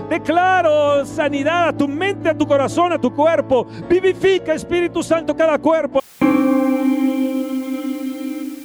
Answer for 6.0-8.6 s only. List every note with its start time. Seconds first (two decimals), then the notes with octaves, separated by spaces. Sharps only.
6.22 C4 D4 D#4 D7